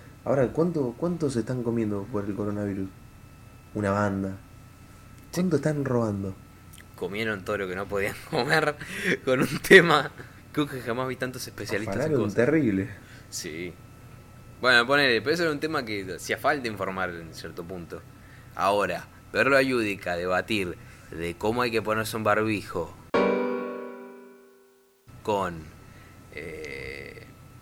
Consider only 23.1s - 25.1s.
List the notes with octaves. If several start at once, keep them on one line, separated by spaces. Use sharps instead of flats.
G3 G#3 B3 A#4 C#5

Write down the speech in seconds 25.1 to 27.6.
con. Eh,